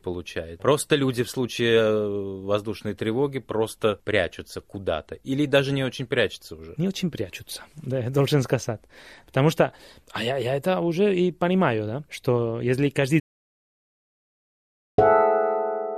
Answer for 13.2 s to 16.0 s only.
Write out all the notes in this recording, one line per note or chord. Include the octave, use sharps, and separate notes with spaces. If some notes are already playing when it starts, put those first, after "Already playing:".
G#4 A4 C5 E5 F#5